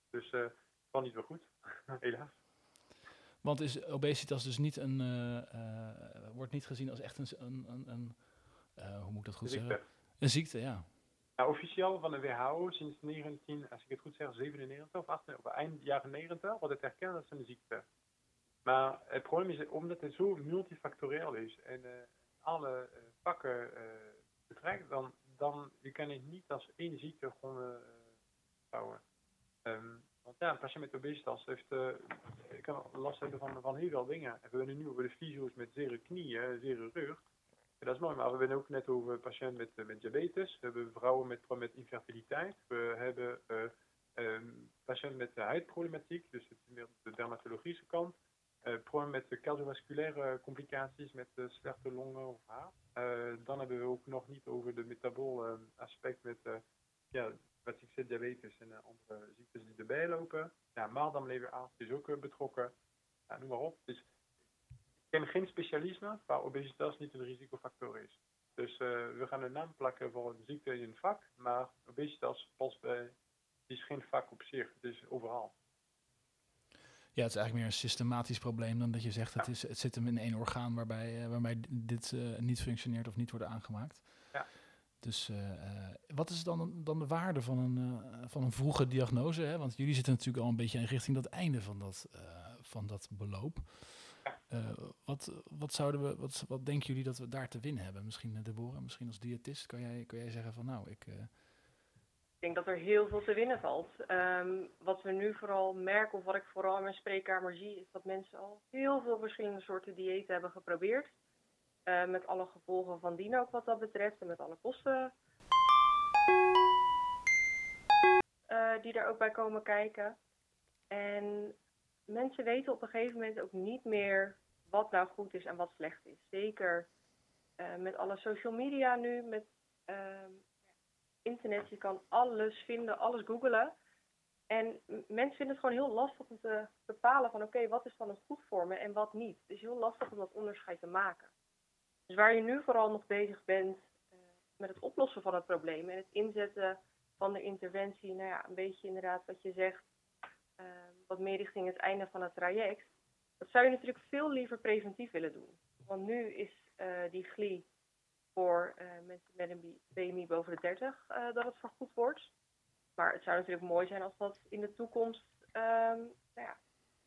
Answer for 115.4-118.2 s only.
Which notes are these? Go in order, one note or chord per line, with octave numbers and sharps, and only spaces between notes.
C6
D6
G#5
F#4
B5
C7
G#5
F#4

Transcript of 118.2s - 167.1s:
uh, die daar ook bij komen kijken. En mensen weten op een gegeven moment ook niet meer wat nou goed is en wat slecht is. Zeker uh, met alle social media nu, met ehm, internet, je kan alles vinden, alles googelen. En mensen vinden het gewoon heel lastig om te bepalen van oké, wat is dan een goed voor me en wat niet. Het is heel lastig om dat onderscheid te maken. Dus waar je nu vooral nog bezig bent met het oplossen van het probleem en het inzetten van de interventie, nou ja, een beetje inderdaad wat je zegt, uh, wat meer richting het einde van het traject. Dat zou je natuurlijk veel liever preventief willen doen. Want nu is uh, die GLI voor uh, mensen met een BMI boven de 30 dat het vergoed wordt. Maar het zou natuurlijk mooi zijn als dat in de toekomst, um, nou ja,